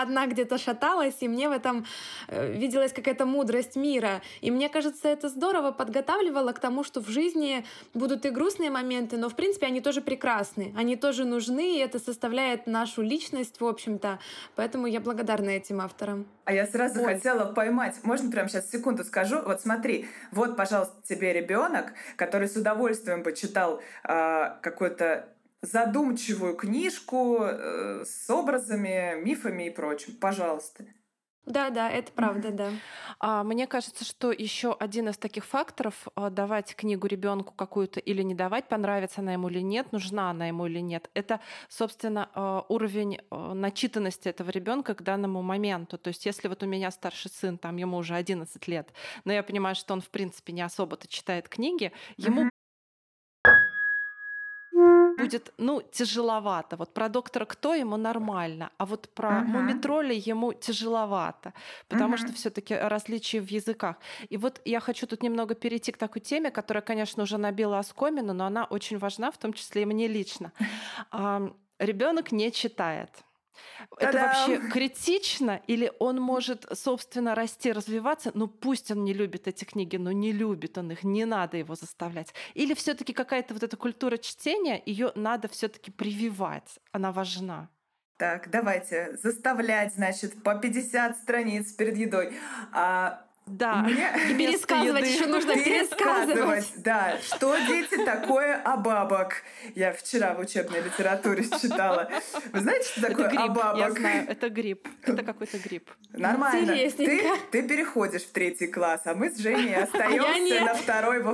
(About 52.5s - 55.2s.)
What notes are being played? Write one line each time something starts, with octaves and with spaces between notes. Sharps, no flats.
G#6
F4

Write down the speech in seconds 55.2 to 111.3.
будет, ну, тяжеловато. Вот про доктора кто ему нормально, а вот про uh-huh. мумитроли ему тяжеловато, потому uh-huh. что все-таки различия в языках. И вот я хочу тут немного перейти к такой теме, которая, конечно, уже набила оскомину, но она очень важна, в том числе и мне лично. Ребенок не читает. Это вообще критично или он может, собственно, расти, развиваться? Ну пусть он не любит эти книги, но не любит он их, не надо его заставлять. Или все-таки какая-то вот эта культура чтения, ее надо все-таки прививать, она важна. Так, давайте заставлять, значит, по 50 страниц перед едой. А да. Мне и пересказывать еще нужно пересказывать. Да, что дети такое абабок? Я вчера в учебной литературе читала. Вы знаете, что такое это гриб, абабок? Я знаю, это гриб. Это какой-то гриб. Нормально. Ты, ты переходишь в третий класс, а мы с Женей а остаемся на второй во